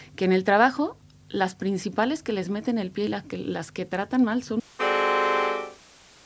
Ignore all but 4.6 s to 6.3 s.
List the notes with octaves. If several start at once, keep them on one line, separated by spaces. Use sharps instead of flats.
G#3 C4 D4 F#4 G4 A4